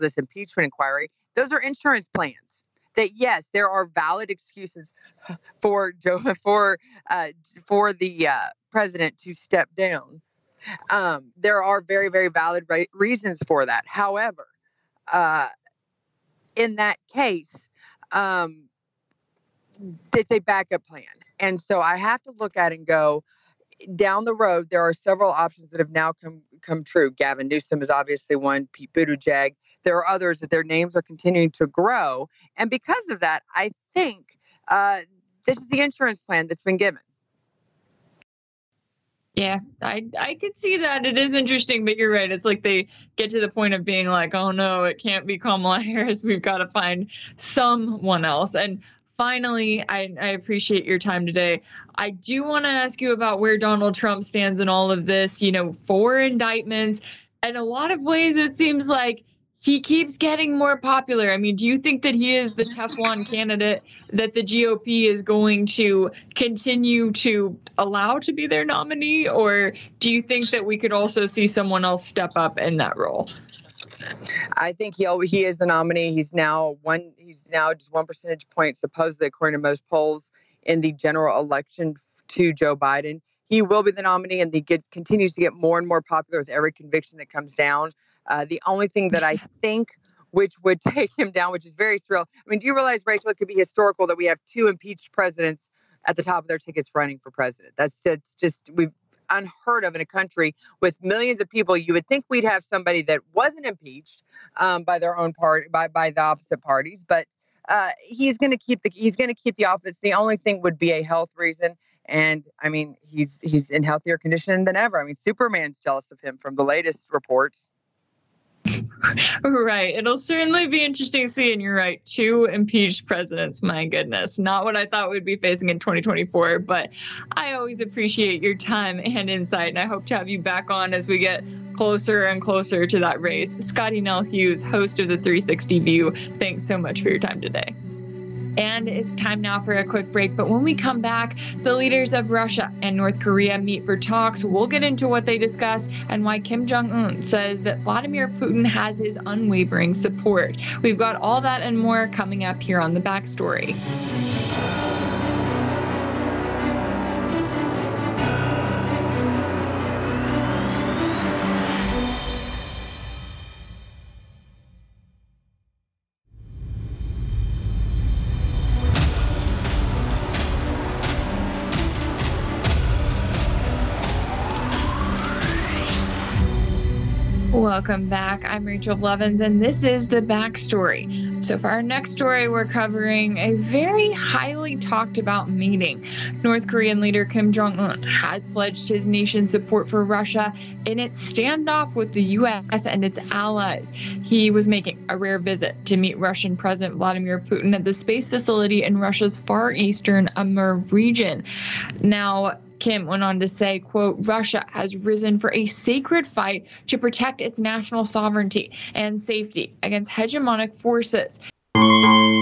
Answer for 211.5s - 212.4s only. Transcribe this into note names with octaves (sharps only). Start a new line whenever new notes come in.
A2 C6
C#6
C6
A2 C6